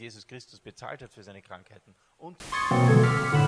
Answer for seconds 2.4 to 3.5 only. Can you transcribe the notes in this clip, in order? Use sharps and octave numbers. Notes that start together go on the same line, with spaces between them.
C6 C#6 D#6 G#6 A6 C#7
B2 E3 F#3 A#3 C4
B2 D3 G3 A4 G#6
C6 D6 E6 F6 B6 C#7
A2 D3 F#5 B5 E7